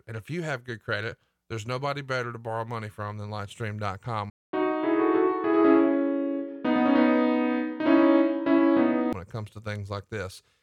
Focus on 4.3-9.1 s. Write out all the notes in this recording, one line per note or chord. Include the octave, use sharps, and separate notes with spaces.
D#4 F#4
E4 G#4
F#4 A4
F#4 A4
E4 G#4
E4 G#4
C#4 E4
C#4
B3 D#4
B3
C#4
B3 D#4
D#4
C#4 E4
C#4 E4
B3 D#4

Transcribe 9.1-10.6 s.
when it comes to things like this.